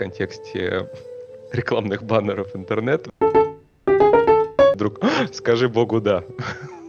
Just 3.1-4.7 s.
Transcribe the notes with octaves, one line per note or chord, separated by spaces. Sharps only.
A4
A4
G4
G#4
A#4
A4
C#5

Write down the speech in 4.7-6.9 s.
Вдруг «Скажи Богу да»